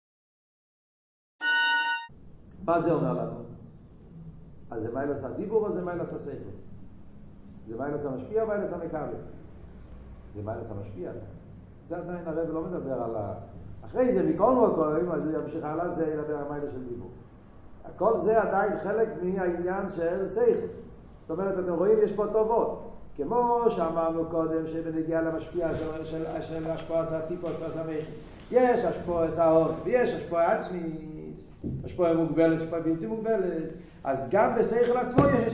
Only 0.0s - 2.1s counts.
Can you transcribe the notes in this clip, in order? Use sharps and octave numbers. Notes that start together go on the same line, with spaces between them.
A#5 F#6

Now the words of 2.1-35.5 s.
מה זה אומר לנו? אז זה מיילס הדיבור או זה מיילס השכל? זה מיילס המשפיע או מיילס המקבל? זה מיילס המשפיע. זה עדיין הרב לא מדבר על ה... אחרי זה, מכל מקום, אז זה ימשיך הלאה, זה ידבר על מיילס של דיבור. הכל זה עדיין חלק מהעניין של שכל. זאת אומרת, אתם רואים, יש פה טובות. כמו שאמרנו קודם, שבנגיעה למשפיע של, של, של השפוע הטיפו, השפוע המכר. יש השפוע האור, ויש השפוע עצמי, השפוע מוגבלת, השפוע בלתי מוגבלת. אז גם בשכל עצמו יש